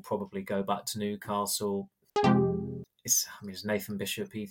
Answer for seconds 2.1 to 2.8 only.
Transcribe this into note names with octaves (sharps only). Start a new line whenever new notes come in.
G#4
F2 C3 F3 G#3 G4